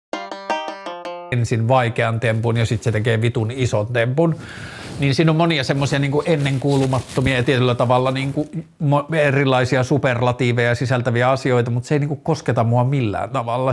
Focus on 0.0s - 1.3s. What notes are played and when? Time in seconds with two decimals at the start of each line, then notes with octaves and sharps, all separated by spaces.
0.13 G3 F4 F5
0.31 G3
0.50 D#4 G4 G5
0.68 G3
0.86 F3
1.05 F3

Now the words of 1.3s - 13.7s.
ensin vaikean tempun ja sitten se tekee vitun ison tempun. Niin siinä on monia semmoisia niin ennenkuulumattomia ja tietyllä tavalla niin kuin erilaisia superlatiiveja sisältäviä asioita, mutta se ei niin kuin kosketa mua millään tavalla.